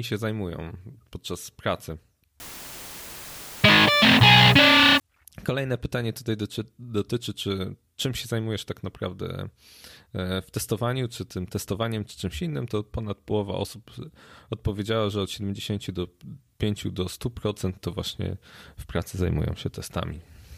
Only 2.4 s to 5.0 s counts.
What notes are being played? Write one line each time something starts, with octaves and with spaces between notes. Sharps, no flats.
D#3 G#3
D5
A3 C4
B1 G#4
C#4 D5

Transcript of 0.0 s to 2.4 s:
się zajmują podczas pracy?